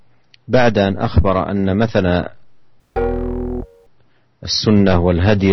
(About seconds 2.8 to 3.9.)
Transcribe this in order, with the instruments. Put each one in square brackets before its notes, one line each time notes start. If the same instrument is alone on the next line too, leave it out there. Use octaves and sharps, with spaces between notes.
[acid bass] E1 [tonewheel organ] B3 F#4 [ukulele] A#4 C#5 G5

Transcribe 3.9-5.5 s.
السنة والهدي